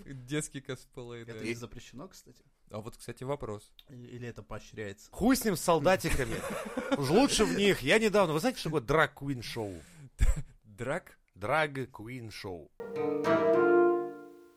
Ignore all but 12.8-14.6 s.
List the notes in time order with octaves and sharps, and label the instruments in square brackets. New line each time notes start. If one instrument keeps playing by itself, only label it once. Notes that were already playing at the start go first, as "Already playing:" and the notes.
Already playing: [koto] G3 A#3
[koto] D3 [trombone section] D#4
[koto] G3 A#3 D#4 [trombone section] E4
[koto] D3 [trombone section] F4